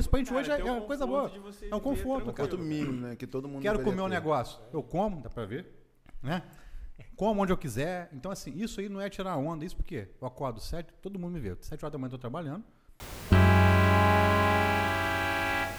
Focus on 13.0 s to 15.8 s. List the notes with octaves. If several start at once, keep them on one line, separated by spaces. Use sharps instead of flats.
F#2 G#3 C#4 E4 G4